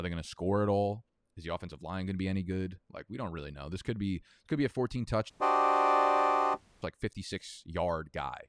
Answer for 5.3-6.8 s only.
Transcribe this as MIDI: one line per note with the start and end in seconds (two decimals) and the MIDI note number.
5.41 6.53 62
5.41 6.53 66
5.41 6.53 67
5.41 6.53 72
5.41 6.53 74
5.41 6.53 75